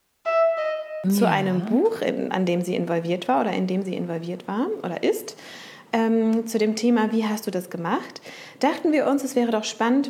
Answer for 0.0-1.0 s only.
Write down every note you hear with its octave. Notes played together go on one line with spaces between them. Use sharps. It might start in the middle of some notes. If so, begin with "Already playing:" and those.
E5
D#5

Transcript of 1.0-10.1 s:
ja. zu einem Buch, in, an dem sie involviert war oder in dem sie involviert war oder ist ähm, zu dem Thema, wie hast du das gemacht, dachten wir uns, es wäre doch spannend,